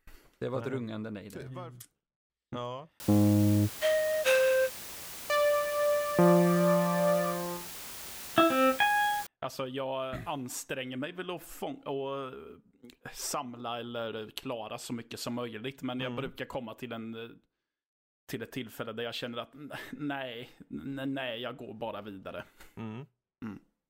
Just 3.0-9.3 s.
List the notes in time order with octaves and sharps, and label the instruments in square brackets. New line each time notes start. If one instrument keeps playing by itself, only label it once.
[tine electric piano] G#2
[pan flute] D#5
C5
[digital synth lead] D5
[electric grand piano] F3
[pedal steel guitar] E4
C4
G#5